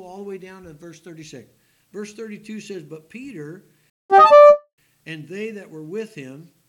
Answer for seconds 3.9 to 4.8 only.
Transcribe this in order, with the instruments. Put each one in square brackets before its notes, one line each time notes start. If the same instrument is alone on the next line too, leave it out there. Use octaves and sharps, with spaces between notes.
[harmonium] G4
D#5
A5
D5